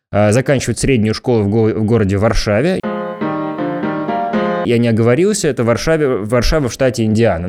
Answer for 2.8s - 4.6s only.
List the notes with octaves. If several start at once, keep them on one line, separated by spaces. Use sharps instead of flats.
F3 G#3
D#3 G3
D3 F3
D#3 G3
G3 A#3
F3 G#3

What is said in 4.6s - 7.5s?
Я не оговорился, это Варшаве, Варшава в штате Индиана.